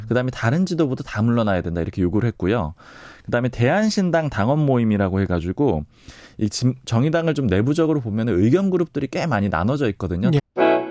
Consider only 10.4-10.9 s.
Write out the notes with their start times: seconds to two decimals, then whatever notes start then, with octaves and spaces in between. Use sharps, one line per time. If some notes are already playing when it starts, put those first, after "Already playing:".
10.57 B2 F#3 A3 C#4 E4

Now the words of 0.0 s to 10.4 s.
그다음에 다른 지도부도 다 물러나야 된다 이렇게 요구를 했고요. 그다음에 대한신당 당원 모임이라고 해가지고 이 정의당을 좀 내부적으로 보면 의견 그룹들이 꽤 많이 나눠져 있거든요 예.